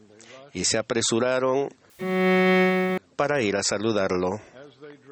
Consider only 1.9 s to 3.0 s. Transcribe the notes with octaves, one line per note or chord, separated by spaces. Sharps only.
F#3